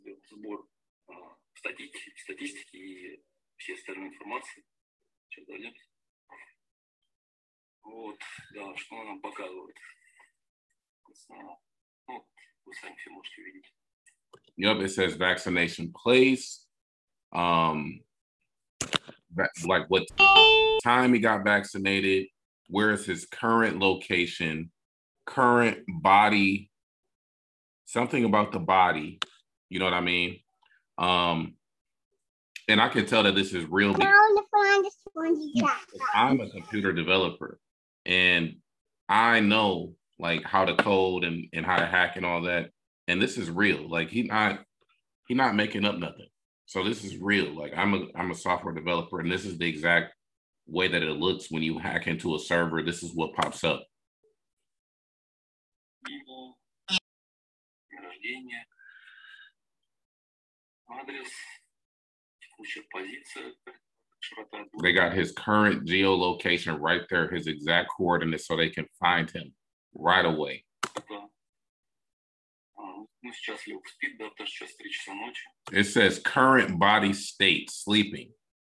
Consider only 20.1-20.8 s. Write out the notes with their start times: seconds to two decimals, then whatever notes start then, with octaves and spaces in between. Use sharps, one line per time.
20.20 G4
20.36 A4